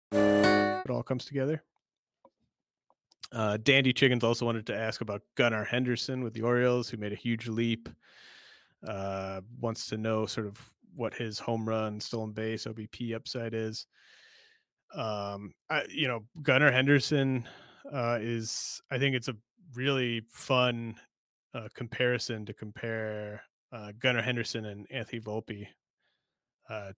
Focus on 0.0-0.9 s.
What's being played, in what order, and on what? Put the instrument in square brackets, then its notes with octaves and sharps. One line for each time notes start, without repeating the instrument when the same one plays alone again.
[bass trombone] G#2 [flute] D5
[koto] F#4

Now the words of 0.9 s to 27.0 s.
it all comes together. Uh, Dandy Chickens also wanted to ask about Gunnar Henderson with the Orioles, who made a huge leap. Uh, wants to know sort of what his home run, stolen base, OBP upside is um I, you know gunnar henderson uh is i think it's a really fun uh comparison to compare uh gunnar henderson and anthony volpe uh